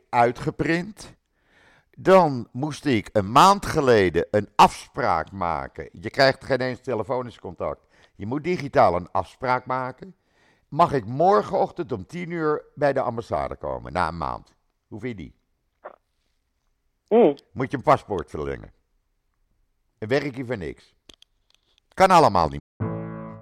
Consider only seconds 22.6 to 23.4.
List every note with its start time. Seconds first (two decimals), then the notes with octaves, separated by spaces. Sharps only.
22.80 A1 A2 E3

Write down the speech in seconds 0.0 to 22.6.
uitgeprint. Dan moest ik een maand geleden een afspraak maken. Je krijgt geen eens telefonisch contact. Je moet digitaal een afspraak maken. Mag ik morgenochtend om 10 uur bij de ambassade komen, na een maand? Hoe vind je die? Mm. Moet je een paspoort verlengen. Een werkje voor niks. Kan allemaal niet